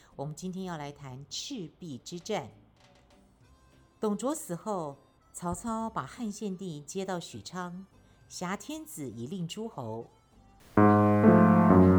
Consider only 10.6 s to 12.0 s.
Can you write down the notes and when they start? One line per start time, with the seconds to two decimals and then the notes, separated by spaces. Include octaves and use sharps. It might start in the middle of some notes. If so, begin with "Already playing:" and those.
10.77 G#2
11.23 F3 A3
11.70 F#2